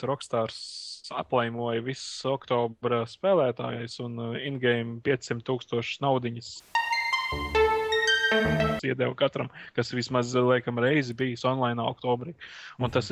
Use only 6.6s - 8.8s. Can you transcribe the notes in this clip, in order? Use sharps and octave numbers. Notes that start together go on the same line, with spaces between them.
A#5
C7
C6
D2
A4
A#6
G6
A3
D#2
E5